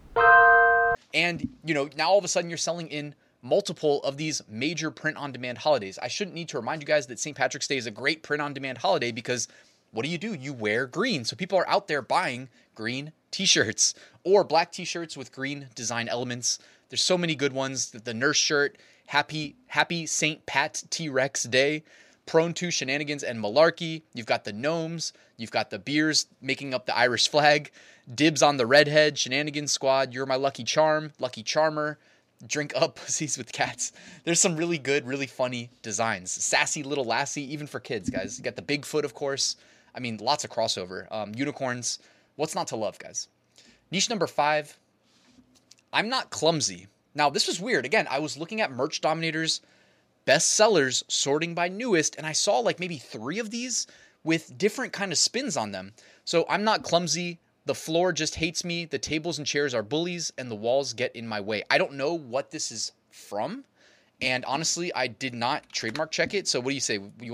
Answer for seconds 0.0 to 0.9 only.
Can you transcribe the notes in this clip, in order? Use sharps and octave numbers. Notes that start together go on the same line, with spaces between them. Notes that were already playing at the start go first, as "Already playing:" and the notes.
A#4 F5 C6 D#6 E6 G6